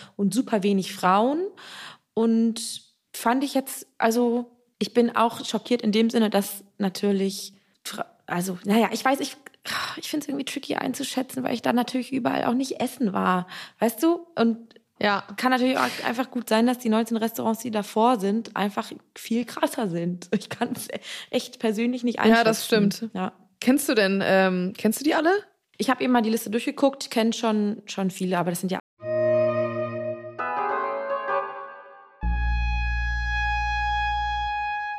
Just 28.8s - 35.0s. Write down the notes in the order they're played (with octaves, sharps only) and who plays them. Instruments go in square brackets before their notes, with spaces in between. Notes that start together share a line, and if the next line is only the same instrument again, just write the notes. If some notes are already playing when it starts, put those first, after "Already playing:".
[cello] A#2 D#5
[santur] B3 B4 E5 G#5
G4 G#4 G5 C6
A3 C#4 C6 D#6
C6
C#5
G4 B4 C#5 A5
[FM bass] A#1 [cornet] G#5